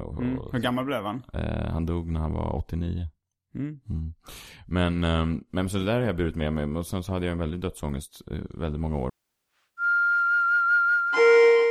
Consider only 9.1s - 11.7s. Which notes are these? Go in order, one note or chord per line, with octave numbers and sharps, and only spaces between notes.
F6
A#4 C6